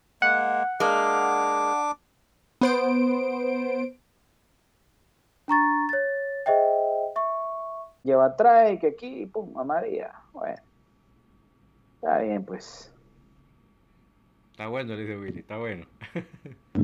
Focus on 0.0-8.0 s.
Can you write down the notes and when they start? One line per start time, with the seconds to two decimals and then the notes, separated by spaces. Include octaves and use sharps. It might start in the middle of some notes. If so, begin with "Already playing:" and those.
0.22 G#3 A#3 F#5
0.80 G#3 A#3 D4 D6
2.61 B3 C5 D7
5.48 D4 A#5 C#6 A6
5.89 C#5 A6
6.46 G#4 C5 D#5 E5 G5
7.16 E5 C#6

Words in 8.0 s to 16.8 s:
llevatrae que aquí, pum, a María. Bueno, está bien, pues. Está bueno, le dice Willy, está bueno.